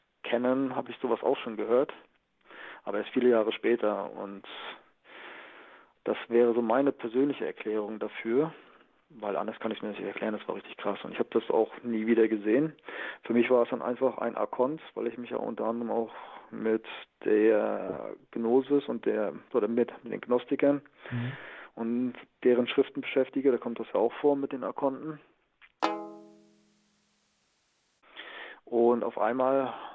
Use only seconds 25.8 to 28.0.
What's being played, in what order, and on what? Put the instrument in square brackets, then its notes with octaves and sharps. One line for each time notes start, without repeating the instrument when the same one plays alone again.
[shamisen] E3 G#3